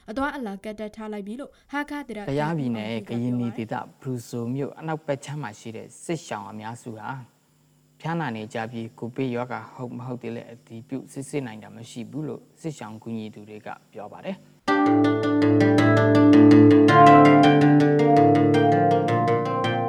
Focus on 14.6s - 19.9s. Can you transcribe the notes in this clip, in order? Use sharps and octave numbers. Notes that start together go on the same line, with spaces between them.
D4 G4
A2
D4
D4
A2
G3
A2 E4
D4
D4
A2
A2
A2
D3 F4
C4 E5
G3 F5
D3 G5
D3
D3
A#3
A2
A2
A#3 G5
F3
A#3
A#2
A#2
C4
A#2 G5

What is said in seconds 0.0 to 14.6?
အသွားအလာကတ်တက်ထားလိုက်ပြီးလို့ဟာခတရတရားပြည်နယ်ကရင်နီဒေသဘရူဆိုမြို့အနောက်ဘက်ခြမ်းမှာရှိတဲ့စစ်ရှောင်းအများစုဟာဖျားနာနေကြပြီးကိုပေးယောဂဟုတ်မဟုတ်တည်းလဲအတီးပြုစစ်စစ်နိုင်တာမရှိဘူးလို့စစ်ဆောင်ကူညီသူတွေကပြောပါတယ်။